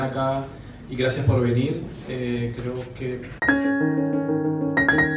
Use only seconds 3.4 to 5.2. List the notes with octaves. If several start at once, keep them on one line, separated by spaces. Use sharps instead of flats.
A#6
C#4 G#6
C#4
D#3
C#4
C#4
D#3
D#3
C#4
C#4 A#6
D#3 G#6
A#6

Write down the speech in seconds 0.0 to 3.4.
acá y gracias por venir. Eh, creo que